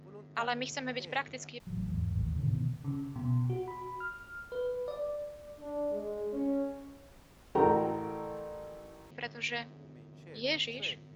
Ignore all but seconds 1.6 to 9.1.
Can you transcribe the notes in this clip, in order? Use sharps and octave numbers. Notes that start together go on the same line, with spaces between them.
A1 F#3
E2 G#2
A1 D#2
G#2 B2 D3 D#3
B2 D#3 B3
C#3
B2
F#4
B5
F6
B4
D5
D4
G#3
C#4
A1 F#4 A4 A#4 G5 A#5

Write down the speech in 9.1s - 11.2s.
pretože Ježiš